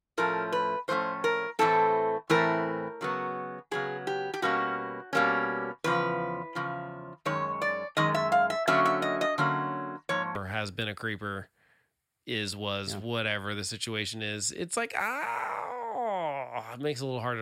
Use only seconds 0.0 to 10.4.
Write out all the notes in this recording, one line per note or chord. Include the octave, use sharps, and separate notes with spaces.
A2 F3 A3 C#4 A#4
B4
A2 F3 A3 C#4 C5
A#4
A2 E3 A3 C4 A4
A2 E3 A3 C4 A#4
C#3 F#3 B3
C#3 F#3 B3 G#4
G4
G4
B2 G3 A#3 C#4 F#4
B2 G3 A#3 C#4
E2 C#3 F3 B4
E2 C#3 F3
F#2 D#3 G#3 C#5
D5
F#2 D#3 G#3 D#5
E5
F5
E5
D3 F#3 A#3 C#4 E5
E5
D#5
D#5
D3 F#3 A#3 C#4
G#2 F3 A#3 C#5